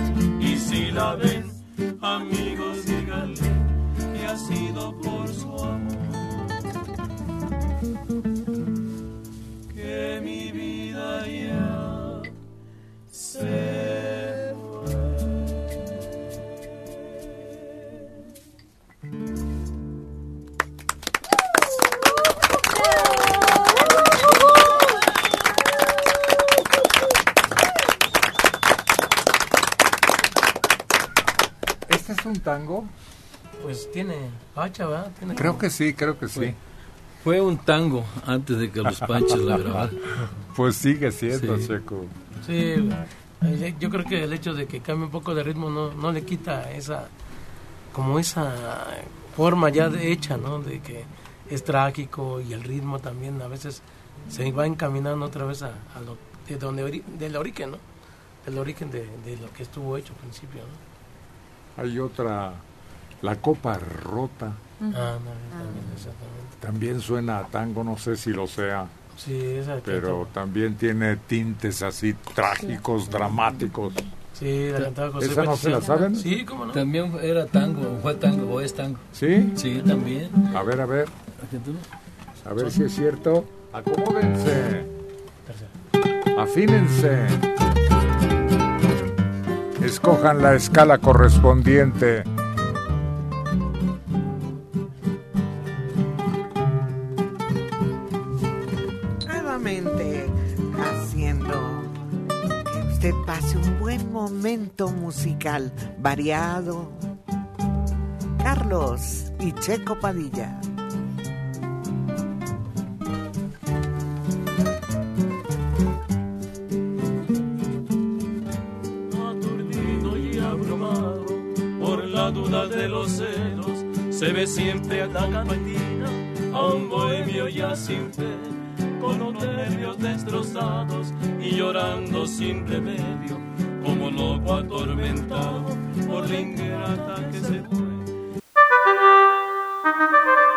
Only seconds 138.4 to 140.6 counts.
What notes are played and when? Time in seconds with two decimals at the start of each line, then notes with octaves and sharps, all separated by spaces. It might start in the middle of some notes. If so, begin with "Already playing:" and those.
138.57 D5
138.71 B4
138.86 G4
138.99 G4
139.85 D#4
139.99 D#4
140.13 D5
140.26 C5
140.36 D5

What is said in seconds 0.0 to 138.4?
Y si la ven, amigos, díganle que ha sido por su amor. Que mi vida ya se tiene facha, ¿verdad? Tiene Creo como- que sí, creo que sí. Fue un tango antes de que los Panchos la grabaran. Pues sigue siendo, Sí. Checo. Sí, eh, yo creo que el hecho de que cambie un poco de ritmo no, no le quita esa, como esa forma ya de- hecha, ¿no? De que es trágico y el ritmo también a veces se va encaminando otra vez a, a lo de donde ori- del origen, ¿no? Del origen de, de lo que estuvo hecho al principio, ¿no? Hay otra, La Copa Rota. Ah, no, también, exactamente. También suena a tango, no sé si lo sea. Sí, que Pero también tiene tintes así trágicos, dramáticos. Sí, la cantaba José ¿Esa no se la saben? Sí, cómo no. También era tango, fue tango, o es tango. ¿Sí? Sí, también. A ver, a ver. A ver si es cierto. Acomódense. Afínense. Escojan la escala correspondiente. segmento musical variado. Carlos y Checo Padilla. Aturdido y abrumado por la duda de los celos, se ve siempre atacando a un bohemio ya sin fe, con los nervios destrozados y llorando sin remedio como loco atormentado por la ingrata que se fue.